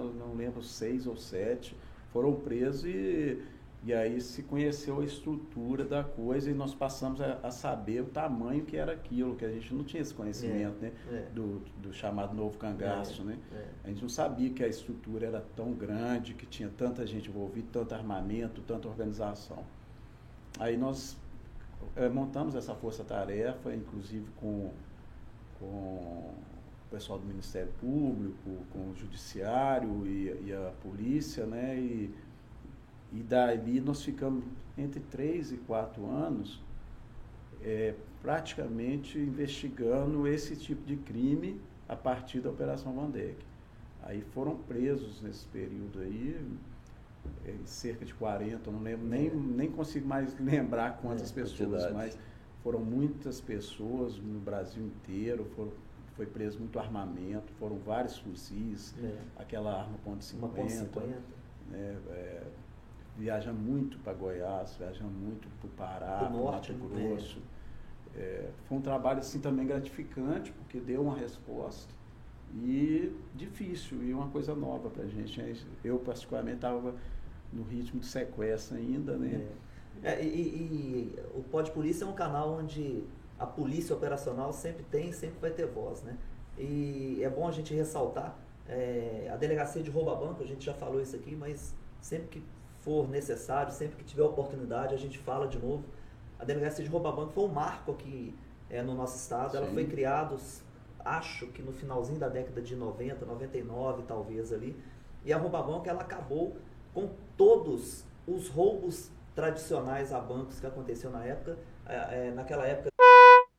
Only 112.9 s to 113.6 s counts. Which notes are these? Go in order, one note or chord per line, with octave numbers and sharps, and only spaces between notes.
B4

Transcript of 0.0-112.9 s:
Eu não lembro, seis ou sete, foram presos e e aí se conheceu a estrutura da coisa e nós passamos a, a, saber o tamanho que era aquilo, que a gente não tinha esse conhecimento, é, né? É. Do, do, chamado novo cangaço, é, né? É. A gente não sabia que a estrutura era tão grande, que tinha tanta gente envolvida, tanto armamento, tanta organização. Aí nós é, montamos essa força-tarefa, inclusive com, com o pessoal do Ministério Público, com o Judiciário e, e a Polícia, né? E, e dali nós ficamos entre três e quatro anos é, praticamente investigando esse tipo de crime a partir da Operação Vandeck. Aí foram presos nesse período aí, é, cerca de 40, não lembro, nem, nem consigo mais lembrar quantas é, pessoas, mas foram muitas pessoas no Brasil inteiro, foram, foi preso muito armamento, foram vários fuzis, é. aquela arma ponto .50, ponto .50. Né, é, viaja muito para Goiás, viaja muito para o Pará, para Mato né? Grosso. É, foi um trabalho assim também gratificante, porque deu uma resposta e difícil e uma coisa nova para a gente. Eu particularmente estava no ritmo de sequestro ainda, né? É. É, e, e, o Pode Polícia é um canal onde a polícia operacional sempre tem, sempre vai ter voz, né? E é bom a gente ressaltar é, a delegacia de rouba banco, a gente já falou isso aqui, mas sempre que for necessário, sempre que tiver oportunidade, a gente fala de novo. A delegacia de rouba banco foi um marco aqui é, no nosso estado. Sim. Ela foi criada, acho que no finalzinho da década de 90, 99 talvez ali. E a rouba banco ela acabou com todos os roubos tradicionais a bancos que aconteceu na época, é, é, naquela época